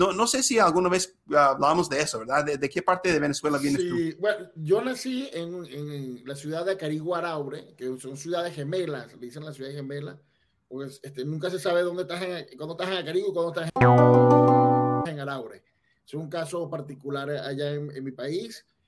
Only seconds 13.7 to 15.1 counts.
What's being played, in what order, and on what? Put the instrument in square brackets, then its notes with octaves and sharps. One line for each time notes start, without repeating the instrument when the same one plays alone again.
[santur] C4
[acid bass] B2 [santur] B3
[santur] D4
C4
D4
C4